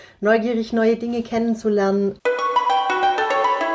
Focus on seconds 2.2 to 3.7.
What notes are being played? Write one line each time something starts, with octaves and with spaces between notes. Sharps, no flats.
B4
C#6
B5
G5
F#4
G5
A4
C#5
B5
E4